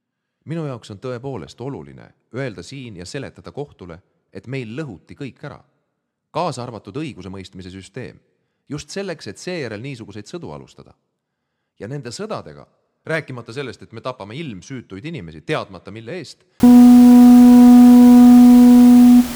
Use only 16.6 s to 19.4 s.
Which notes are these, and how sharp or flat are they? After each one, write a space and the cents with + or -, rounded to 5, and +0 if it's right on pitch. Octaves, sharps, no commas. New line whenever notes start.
B3 -15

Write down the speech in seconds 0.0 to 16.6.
minu jaoks on tõepoolest oluline öelda siin ja seletada kohtule, et meil lõhuti kõik ära, kaasa arvatud õigusemõistmise süsteem just selleks, et seejärel niisuguseid sõdu alustada. ja nende sõdadega, rääkimata sellest, et me tapame ilmsüütuid inimesi, teadmata mille eest,